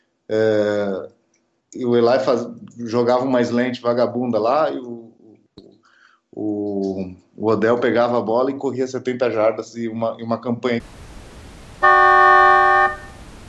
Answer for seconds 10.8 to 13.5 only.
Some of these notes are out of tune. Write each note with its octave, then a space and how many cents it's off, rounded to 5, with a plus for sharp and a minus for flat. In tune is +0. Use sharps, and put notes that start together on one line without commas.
F#4 +0 D5 +45 G5 +0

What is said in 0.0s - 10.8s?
é, e o Eli faz, jogava uma slant vagabunda lá, e o, o, o Odell pegava a bola e corria 70 jardas e uma, e uma campanha